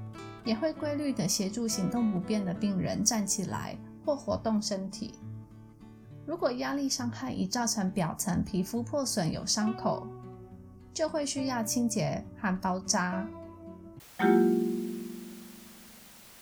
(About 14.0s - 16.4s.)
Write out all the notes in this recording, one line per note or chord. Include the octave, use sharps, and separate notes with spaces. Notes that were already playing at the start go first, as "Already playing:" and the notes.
F#3 G#3 A#3 E4 F4 G4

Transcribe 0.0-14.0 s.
也会规律的协助行动不便的病人站起来或活动身体。如果压力伤害已造成表层皮肤破损有伤口，就会需要清洁和包扎。